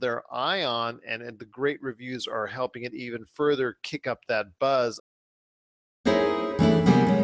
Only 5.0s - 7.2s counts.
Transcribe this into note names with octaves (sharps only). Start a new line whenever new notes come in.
D#4 E4 G#4 A#4 C5 C#5
E3 A3 D4 E4
C3 G3 A#3 B3 G#4
G#3 C#4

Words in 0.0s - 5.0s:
their eye on, and, and the great reviews are helping it even further kick up that buzz